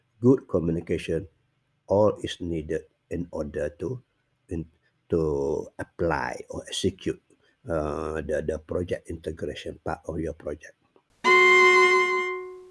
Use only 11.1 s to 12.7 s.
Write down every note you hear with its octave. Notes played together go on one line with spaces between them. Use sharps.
F#4 C6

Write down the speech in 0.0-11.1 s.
good communication all is needed in order to in, to apply or execute uh, the, the project integration part of your project.